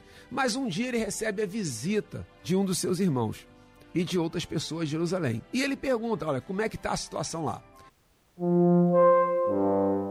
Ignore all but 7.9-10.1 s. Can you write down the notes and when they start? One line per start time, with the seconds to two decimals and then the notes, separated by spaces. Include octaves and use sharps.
8.40 F3
8.92 C5
9.48 G2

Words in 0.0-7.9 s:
Mas um dia ele recebe a visita de um dos seus irmãos e de outras pessoas de Jerusalém. E ele pergunta: olha, como é que está a situação lá?